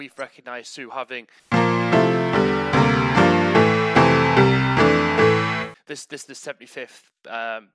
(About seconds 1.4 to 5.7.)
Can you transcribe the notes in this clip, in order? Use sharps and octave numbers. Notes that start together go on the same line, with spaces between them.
A#2 F3 A#3
C3 F3 A3 E4
E2 D3 G3
D2 C3 G3 A#3
G2 F3 A#3 D4
A2 E3 A3
F2 C3 E3 A3 C4
C2 C3 G3
F2 E3 A3 D4
A2 E3 A3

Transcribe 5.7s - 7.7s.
this this the seventy fifth um